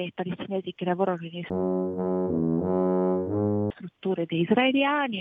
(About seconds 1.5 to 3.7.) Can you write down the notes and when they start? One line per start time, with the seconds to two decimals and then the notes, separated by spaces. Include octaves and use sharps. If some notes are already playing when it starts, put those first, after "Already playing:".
Already playing: F#2
1.95 F#2
2.28 E2
2.61 F#2
3.27 G#2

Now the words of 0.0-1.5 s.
i palestinesi che lavorano nelle